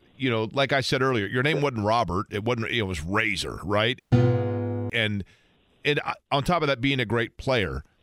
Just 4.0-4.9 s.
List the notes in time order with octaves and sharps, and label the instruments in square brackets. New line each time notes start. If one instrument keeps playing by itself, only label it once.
[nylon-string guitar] G#2 G#3 B3 F4 [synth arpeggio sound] B2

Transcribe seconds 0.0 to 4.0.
You know like I said earlier your name wasn't Robert. It wasn't it was Razor right?